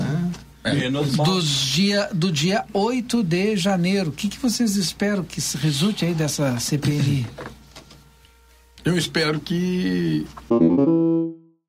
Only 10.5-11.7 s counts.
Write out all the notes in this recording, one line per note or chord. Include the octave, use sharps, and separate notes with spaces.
A#2
E2
F2
C#3
E3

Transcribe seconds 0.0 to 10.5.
É. Dos dia, do dia 8 de janeiro. O que, que vocês esperam que resulte aí dessa CPMI? Eu espero que